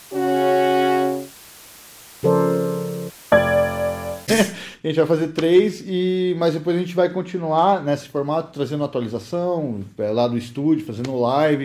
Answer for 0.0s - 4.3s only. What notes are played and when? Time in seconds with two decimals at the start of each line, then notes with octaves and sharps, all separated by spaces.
0.14 C#3 C#4 F#4
2.23 C#3 F3 A4 A#4 C5 D5
3.32 F1 D5 G#6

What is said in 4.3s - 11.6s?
a gente vai fazer três, e mas depois a gente vai continuar nesse formato, trazendo atualização é, lá do estúdio, fazendo live.